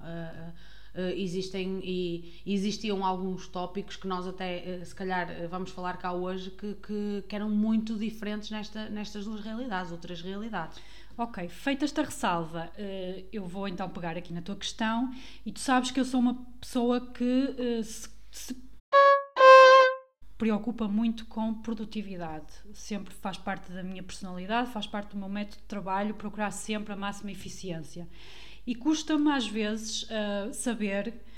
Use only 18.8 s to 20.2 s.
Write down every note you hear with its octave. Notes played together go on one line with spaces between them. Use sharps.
C#5
C5